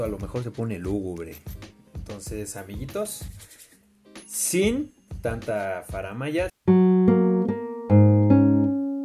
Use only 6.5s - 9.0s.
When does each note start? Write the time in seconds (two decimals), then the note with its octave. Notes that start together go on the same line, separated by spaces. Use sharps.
6.68 F#3
7.08 A#3
7.48 A#3
7.90 G#2
8.30 C#4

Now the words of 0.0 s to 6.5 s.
a lo mejor se pone lúgubre. Entonces, amiguitos, sin tanta faramaya,